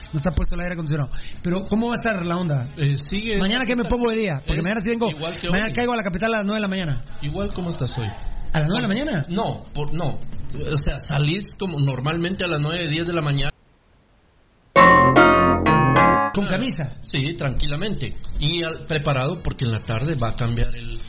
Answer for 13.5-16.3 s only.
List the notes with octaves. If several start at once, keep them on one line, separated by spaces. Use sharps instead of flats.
F1 B2 C4 C#5
C#4 D#4 F4
D#3
G#2 C#4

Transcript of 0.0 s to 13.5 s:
no está puesto el aire acondicionado. Pero, ¿cómo va a estar la onda? Eh, sigue. Mañana que me pongo de día, porque mañana sí vengo, mañana hoy. caigo a la capital a las 9 de la mañana. Igual como estás hoy. ¿A las 9 de la mañana? No, por, no. O sea, salís como normalmente a las 9, 10 de la mañana.